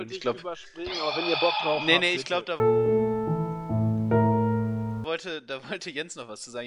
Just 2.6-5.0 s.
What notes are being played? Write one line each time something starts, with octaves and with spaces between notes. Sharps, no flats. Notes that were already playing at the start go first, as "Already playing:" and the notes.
Already playing: A#2 A4
A3
E3
A2
A2 A#4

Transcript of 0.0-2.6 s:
Wollte ich glaube, überspringen, aber wenn ihr Bock drauf Nee, habt, nee, ich glaube, da